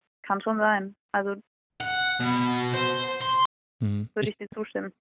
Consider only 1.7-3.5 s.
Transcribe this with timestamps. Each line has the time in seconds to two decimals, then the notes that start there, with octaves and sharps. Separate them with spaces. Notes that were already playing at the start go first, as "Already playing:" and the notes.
1.81 F#5
2.20 B2
2.73 C5
3.21 C6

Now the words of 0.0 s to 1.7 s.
Kann schon sein. Also